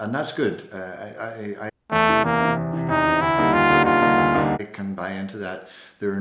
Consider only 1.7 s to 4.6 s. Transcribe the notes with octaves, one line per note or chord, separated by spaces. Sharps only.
E2 A3
C3 E3
E2 A#3
C3 E3
E2
C3 E3
E2 D#4
C3 E3
D2 E4
D3 G3 A#3 D#4
D2 F4
D3 G3 A#3 D#4
D2 F4
D3 G3 A#3 D#4
D2
D3 G3 A#3 D#4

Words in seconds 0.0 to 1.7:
and that's good. Uh, I,